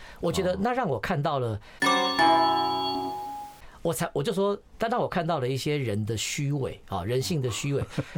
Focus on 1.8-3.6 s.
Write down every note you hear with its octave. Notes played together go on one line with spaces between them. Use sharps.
F#3 G3 C#4 C5 D6 A6
F#2 B2 E4 G#5 A6